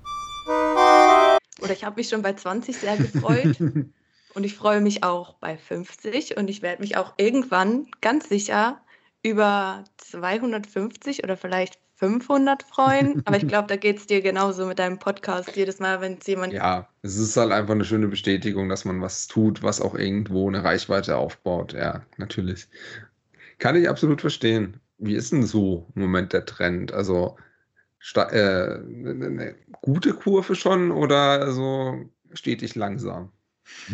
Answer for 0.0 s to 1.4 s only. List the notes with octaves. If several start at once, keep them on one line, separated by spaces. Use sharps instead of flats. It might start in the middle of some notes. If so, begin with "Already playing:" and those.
D6
D#4 B4
D#4 F#4 G5 C6 D6
G4 D#5 E5 D6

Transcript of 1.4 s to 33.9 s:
oder ich habe mich schon bei 20 sehr gefreut. und ich freue mich auch bei 50 und ich werde mich auch irgendwann ganz sicher über 250 oder vielleicht 500 freuen. Aber ich glaube, da geht es dir genauso mit deinem Podcast jedes Mal, wenn es jemand. Ja, es ist halt einfach eine schöne Bestätigung, dass man was tut, was auch irgendwo eine Reichweite aufbaut. Ja, natürlich. Kann ich absolut verstehen. Wie ist denn so im Moment der Trend? Also äh, eine gute Kurve schon oder so stetig langsam?